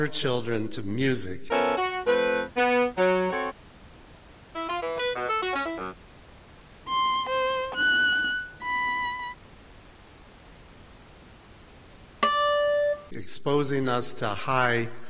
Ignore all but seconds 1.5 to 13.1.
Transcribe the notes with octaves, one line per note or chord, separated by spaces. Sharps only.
F3 B3 C#4 A4 A#4 E5
F#4
F3 A3 C4 B4
B3
F#3
C4 F#4 A4 C#5
E4
F4
E3
B4
B2
A4
F#4
C#4
E4
F#2
C6
C5
F#6
B5
D5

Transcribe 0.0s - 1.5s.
her children to music,